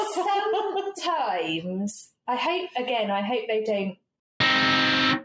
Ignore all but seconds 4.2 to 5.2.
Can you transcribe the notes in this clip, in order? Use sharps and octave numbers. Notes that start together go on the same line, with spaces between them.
C4 D#4